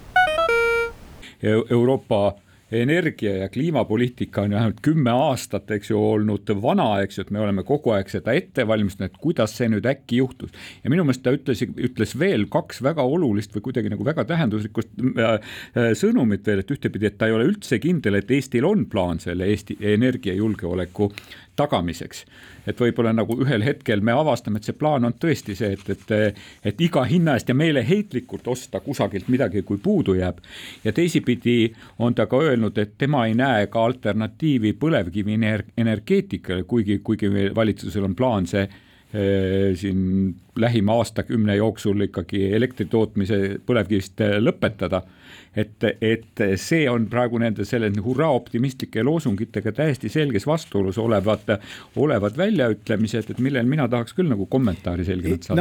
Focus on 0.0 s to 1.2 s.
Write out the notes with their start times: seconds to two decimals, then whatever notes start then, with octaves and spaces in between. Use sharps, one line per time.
0.16 F#5
0.27 D#5
0.38 E5
0.49 A#4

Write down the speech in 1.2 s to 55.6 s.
Euroopa energia- ja kliimapoliitika on ju ainult kümme aastat, eks ju, olnud vana, eks ju, et me oleme kogu aeg seda ette valmistanud, et kuidas see nüüd äkki juhtus. ja minu meelest ta ütles, ütles veel kaks väga olulist või kuidagi nagu väga tähenduslikust äh, äh, sõnumit veel, et ühtepidi, et ta ei ole üldse kindel, et Eestil on plaan selle Eesti energiajulgeoleku tagamiseks. et võib-olla nagu ühel hetkel me avastame, et see plaan on tõesti see, et, et, et iga hinna eest ja meeleheitlikult osta kusagilt midagi, kui puudu jääb. ja teisipidi on ta ka öelnud, et tema ei näe ka alternatiivi põlevkivi energeetikale, kuigi, kuigi valitsusel on plaan see siin lähima aastakümne jooksul ikkagi elektri tootmise põlevkivist lõpetada et, et see on praegu nende selle hurraa optimistlike loosungitega täiesti selges vastuolus olevad, olevad väljaütlemised, et millel mina tahaks küll nagu kommentaari selgemalt saada.